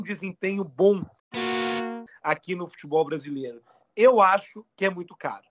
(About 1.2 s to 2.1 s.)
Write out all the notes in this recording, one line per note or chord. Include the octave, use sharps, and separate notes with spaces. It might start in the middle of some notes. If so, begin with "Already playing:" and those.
A#3 B3 F4 F#4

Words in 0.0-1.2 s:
um desempenho bom